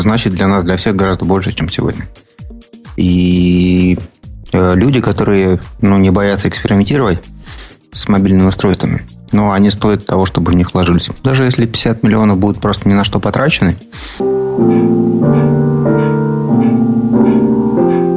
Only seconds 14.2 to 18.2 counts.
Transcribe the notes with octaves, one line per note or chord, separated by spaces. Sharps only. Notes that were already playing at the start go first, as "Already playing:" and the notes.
Already playing: C2 C3 G3 C4
A#2 F3 A3 C4
E2 D3 G3 A#3
D3 A3 E4 A#4 D5
C2 A#2 A3 C4
D2 C3 G3 A#3 D4
F3 C4 G4 C5